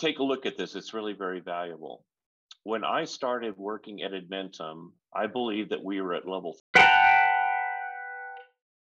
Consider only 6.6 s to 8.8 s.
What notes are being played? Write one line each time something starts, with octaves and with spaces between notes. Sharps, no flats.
B4 F#5 G5 A5 A#5